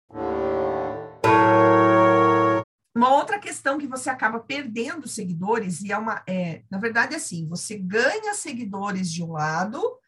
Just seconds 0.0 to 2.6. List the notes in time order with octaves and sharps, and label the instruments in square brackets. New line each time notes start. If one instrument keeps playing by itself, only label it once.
[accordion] D#2 A2 D3
[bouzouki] A2 [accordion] F#3 A#4 C#5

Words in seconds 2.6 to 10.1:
Uma outra questão que você acaba perdendo seguidores, e é uma. É, na verdade, é assim: você ganha seguidores de um lado,